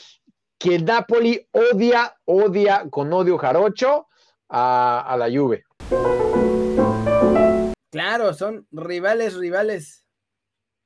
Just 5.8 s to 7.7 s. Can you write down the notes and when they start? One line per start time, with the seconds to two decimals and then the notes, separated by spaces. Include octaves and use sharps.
5.91 B2 C5
6.05 B4
6.19 A4
6.33 F#3 A3 B4
6.77 A2 C5
7.06 D5
7.21 F#3 A3 C4
7.35 E5